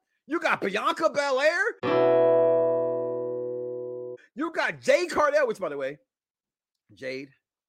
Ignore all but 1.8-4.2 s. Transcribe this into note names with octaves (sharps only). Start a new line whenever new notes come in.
B2 D4 E4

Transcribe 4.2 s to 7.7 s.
you got Jade Cargill, which, by the way, Jade,